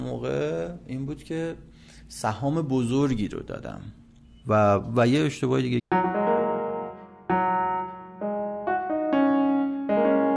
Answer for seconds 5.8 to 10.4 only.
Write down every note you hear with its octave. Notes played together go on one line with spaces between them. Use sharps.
F#3
F#3
G#3
A#3
A#3
F#3
G#3
F#4
D#4
C#4
G#3
A#3
C#4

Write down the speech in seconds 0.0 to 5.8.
موقع این بود که سهام بزرگی رو دادم. و و یه اشتباه دیگه